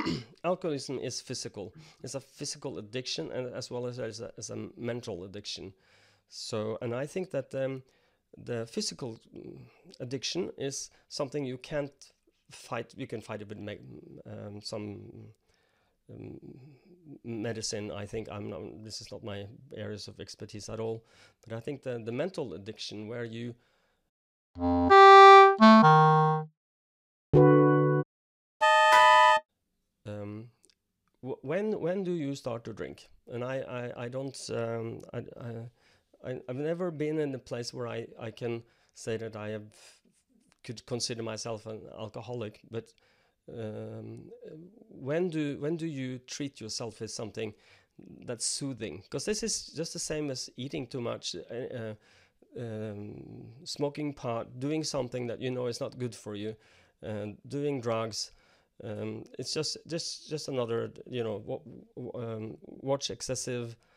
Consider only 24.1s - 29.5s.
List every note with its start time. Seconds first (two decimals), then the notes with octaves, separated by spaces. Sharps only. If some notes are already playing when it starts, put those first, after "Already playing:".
24.58 F2
24.90 G4
25.61 A3
25.83 D#3
27.34 D3 F#4 B4
28.62 D#5 A5
28.92 B5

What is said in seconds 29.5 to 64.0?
um, when when do you start to drink? And I I, I don't um, I, I I've never been in a place where I I can say that I have could consider myself an alcoholic, but um, when do when do you treat yourself as something that's soothing. Because this is just the same as eating too much uh, uh, um, smoking pot doing something that you know is not good for you and doing drugs. Um, it's just just just another you know um, watch excessive